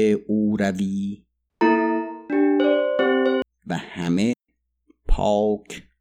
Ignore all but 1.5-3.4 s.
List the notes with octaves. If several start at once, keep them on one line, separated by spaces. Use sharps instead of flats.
A#3 E4 A4 A#5
D4 G4
C5
D5
C4 G4 C5
C5